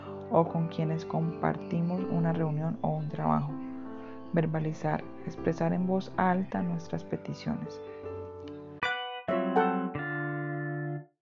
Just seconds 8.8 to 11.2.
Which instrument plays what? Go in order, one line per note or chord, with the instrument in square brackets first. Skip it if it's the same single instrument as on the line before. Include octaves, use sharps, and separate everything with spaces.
[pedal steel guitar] B4 F#5 [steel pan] D6
[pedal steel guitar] F#3 G3 C4 [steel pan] F4 C#5 E5
[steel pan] A4 F#5 G5
[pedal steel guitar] D3 F4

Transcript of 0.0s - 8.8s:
o con quienes compartimos una reunión o un trabajo. Verbalizar, expresar en voz alta nuestras peticiones.